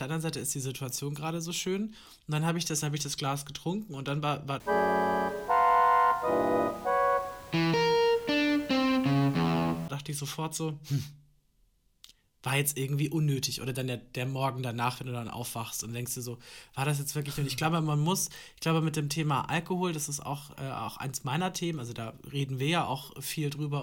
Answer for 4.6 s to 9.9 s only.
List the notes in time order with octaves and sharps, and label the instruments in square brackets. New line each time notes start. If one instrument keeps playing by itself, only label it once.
[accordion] F#2 A3 G#4 D5 B5 G6
B4 F5 F#5 A5 A#5 C6
G2 A#2 E3 B4 D#5 D#6
B4 C#5 F#5
[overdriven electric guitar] E3
A#4
D4
C4
C#3
E2